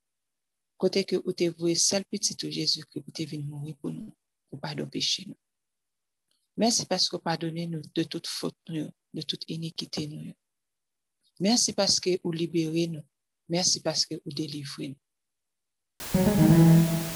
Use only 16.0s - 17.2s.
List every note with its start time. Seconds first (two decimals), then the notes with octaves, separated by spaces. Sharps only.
16.14 F#3
16.26 G#3
16.38 D#3
16.50 E3